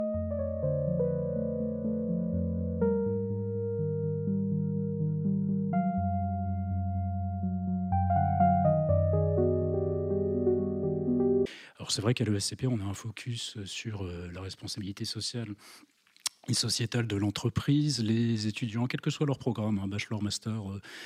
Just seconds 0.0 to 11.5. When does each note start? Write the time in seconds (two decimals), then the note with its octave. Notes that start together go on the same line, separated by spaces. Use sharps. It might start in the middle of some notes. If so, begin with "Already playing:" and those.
Already playing: A3 D#5
0.14 F2 D#5
0.31 D5
0.39 F2 C#5
0.63 D3 C5
0.87 F3
0.99 B4
1.11 D3
1.36 A3
1.60 A3
1.84 A3
2.09 F3
2.33 F2
2.57 F2
2.81 G3 A#4
3.06 G#2
3.30 G#2
3.55 G#2
3.79 D#3
4.03 D#3
4.27 G3
4.52 D#3
4.76 G3
5.00 D#3
5.25 G3
5.49 G3
5.73 F#3 F5
5.97 F#2
6.22 F#2
6.46 F#2
6.70 F#2
6.94 F#2
7.19 F#2
7.43 F#3
7.67 F#3
7.91 F#2 G5
8.10 F5
8.16 D3 F#5
8.40 F#3 F5
8.65 D#3 D#5
8.89 F#2 D5
9.13 D#3 G#4
9.37 B3 F#4
9.62 D#3
9.74 G4
9.86 D#3
10.10 G3 G4
10.34 B3
10.47 F#4
10.59 G3
10.83 D#3 G4
11.08 B3
11.20 G4